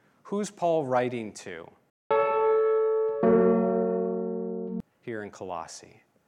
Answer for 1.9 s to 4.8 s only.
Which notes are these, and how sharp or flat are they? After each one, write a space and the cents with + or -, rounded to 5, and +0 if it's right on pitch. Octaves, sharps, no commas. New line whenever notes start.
A4 +0 C#5 +25
F#3 +0 A#3 -40